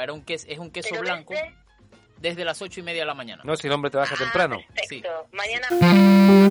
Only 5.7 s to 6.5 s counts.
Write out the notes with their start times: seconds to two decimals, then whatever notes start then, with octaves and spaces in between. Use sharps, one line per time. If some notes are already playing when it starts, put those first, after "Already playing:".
Already playing: F4
5.82 F3
5.92 G3
6.28 G4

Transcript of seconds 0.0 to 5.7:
era un queso, es un queso Pero blanco desde- desde las 8 y media de la mañana. No, si el hombre trabaja temprano. Perfecto. Mañana